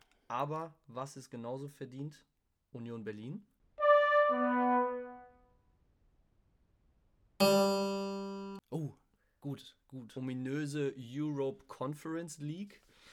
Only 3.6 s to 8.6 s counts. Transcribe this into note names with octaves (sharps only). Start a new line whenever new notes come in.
D5
B3
G3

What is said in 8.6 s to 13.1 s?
Oh, gut, gut. Ominöse Europe Conference League.